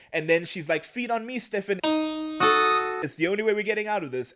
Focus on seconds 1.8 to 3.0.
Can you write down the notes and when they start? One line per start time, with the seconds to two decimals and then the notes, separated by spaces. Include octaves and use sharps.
1.84 D#4
2.40 F#4 A4 D#6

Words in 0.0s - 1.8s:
And then she's like, Feed on me, Stefan.